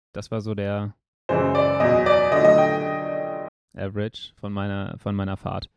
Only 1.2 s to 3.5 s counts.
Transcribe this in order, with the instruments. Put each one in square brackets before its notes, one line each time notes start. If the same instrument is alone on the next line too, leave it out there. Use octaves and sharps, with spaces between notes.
[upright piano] F#2 C#3 E3 G#3 C5
D5
E2 B2 F#3 D#5
D5
D3 F#3 A3 D#5
D#5
G5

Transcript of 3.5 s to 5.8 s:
Average von meiner, von meiner Fahrt.